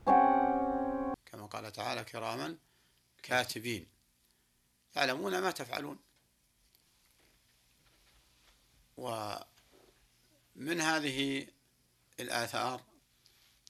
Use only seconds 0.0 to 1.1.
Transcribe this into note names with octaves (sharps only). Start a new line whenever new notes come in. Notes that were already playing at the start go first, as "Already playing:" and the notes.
C4 C#4 G4 F#5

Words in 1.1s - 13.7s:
كما قال تعالى كراما كاتبين. يعلمون ما تفعلون. ومن هذه الآثار